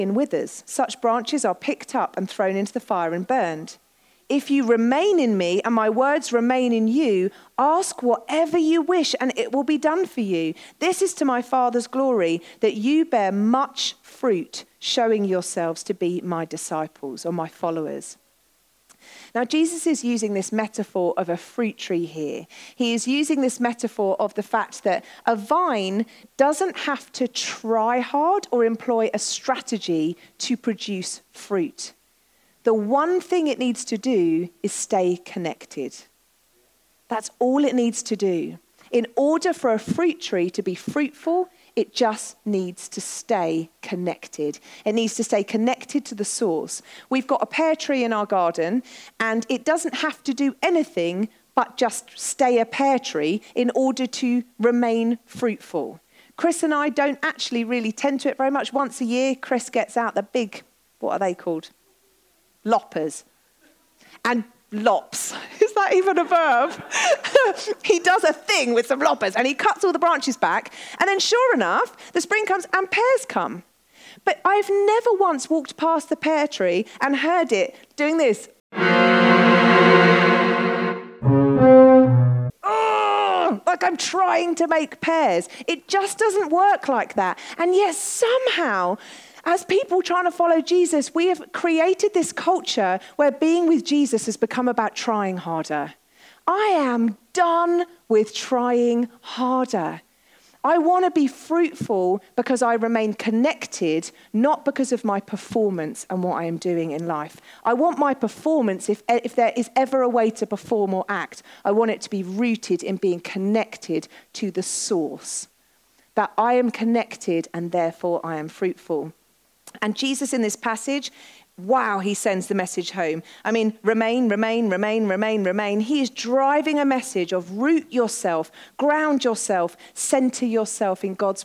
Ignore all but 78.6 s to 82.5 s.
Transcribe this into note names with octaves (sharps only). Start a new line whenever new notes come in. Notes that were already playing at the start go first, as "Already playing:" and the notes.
F3 F#3 A#3 F4 F#4
C#3
C4
B2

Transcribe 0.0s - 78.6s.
and withers. Such branches are picked up and thrown into the fire and burned. If you remain in me and my words remain in you, ask whatever you wish and it will be done for you. This is to my Father's glory that you bear much fruit, showing yourselves to be my disciples or my followers. Now, Jesus is using this metaphor of a fruit tree here. He is using this metaphor of the fact that a vine doesn't have to try hard or employ a strategy to produce fruit the one thing it needs to do is stay connected. That's all it needs to do. In order for a fruit tree to be fruitful, it just needs to stay connected. It needs to stay connected to the source. We've got a pear tree in our garden, and it doesn't have to do anything but just stay a pear tree in order to remain fruitful. Chris and I don't actually really tend to it very much. Once a year, Chris gets out the big, what are they called? loppers. And lops. That even a verb? he does a thing with some loppers and he cuts all the branches back. And then, sure enough, the spring comes and pears come. But I've never once walked past the pear tree and heard it doing this.